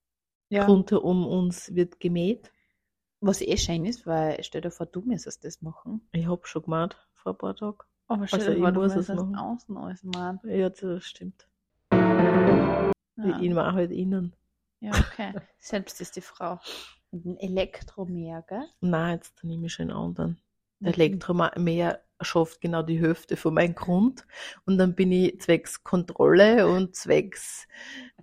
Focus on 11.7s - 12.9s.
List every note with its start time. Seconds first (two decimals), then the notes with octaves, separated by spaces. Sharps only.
11.92 B1 A2 E3 F#3
12.19 F3
12.34 F#3
12.47 D2 C#3 E3 G3